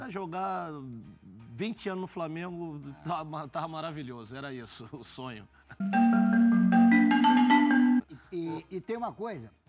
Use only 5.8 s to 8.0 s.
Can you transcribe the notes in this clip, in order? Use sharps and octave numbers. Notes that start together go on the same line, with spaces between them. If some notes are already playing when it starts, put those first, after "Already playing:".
Already playing: G3
A#3 G5
G3
A#3
F#3
A#3 G5
D4
B3 G#5
A5
B3
G#5
D4 A5
B3